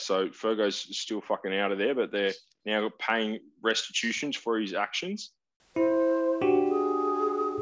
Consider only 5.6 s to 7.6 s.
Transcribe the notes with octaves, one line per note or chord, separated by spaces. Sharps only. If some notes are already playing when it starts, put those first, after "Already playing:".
E4 C5
D4 F#4 G4
G#4